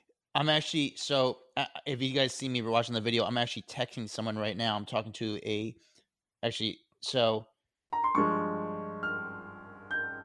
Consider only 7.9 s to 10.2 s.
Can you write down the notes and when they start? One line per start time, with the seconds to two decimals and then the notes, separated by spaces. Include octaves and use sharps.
7.93 A#5
8.04 C6
8.15 G2 F3 G#3 C#6
9.03 F6
9.91 G6